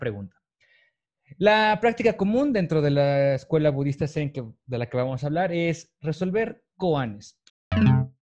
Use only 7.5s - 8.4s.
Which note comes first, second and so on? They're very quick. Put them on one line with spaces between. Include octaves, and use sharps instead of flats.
F#2 A3 G#3 C3